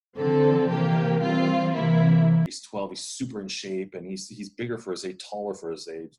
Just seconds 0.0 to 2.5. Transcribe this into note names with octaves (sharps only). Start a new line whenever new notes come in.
D3 F3 C4 A4
C3 E3 A#3 G4
E3 G3 C4 F4
C3 E3 A#3 E4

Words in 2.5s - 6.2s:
He's twelve. He's super in shape, and he's he's bigger for his age, taller for his age.